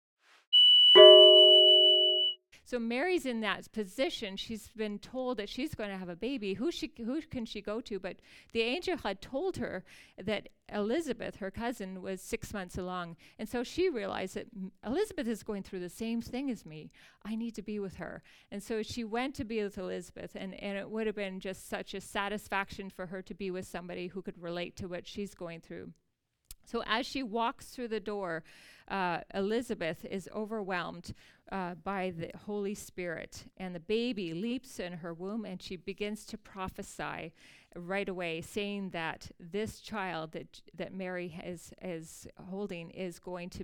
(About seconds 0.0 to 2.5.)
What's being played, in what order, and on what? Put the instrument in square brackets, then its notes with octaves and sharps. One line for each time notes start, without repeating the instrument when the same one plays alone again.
[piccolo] F#7
[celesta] F#4 G#4 D#5